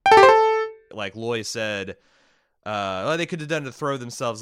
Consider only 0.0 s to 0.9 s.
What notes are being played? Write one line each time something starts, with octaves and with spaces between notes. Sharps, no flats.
G5
A4
G4
C5
A4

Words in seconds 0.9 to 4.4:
like Loy said. Uh, well, they could have done to throw themselves